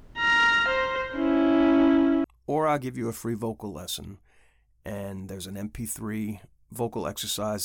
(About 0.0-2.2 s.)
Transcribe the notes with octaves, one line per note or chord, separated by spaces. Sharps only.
A#5 F6
C5
C#4 E4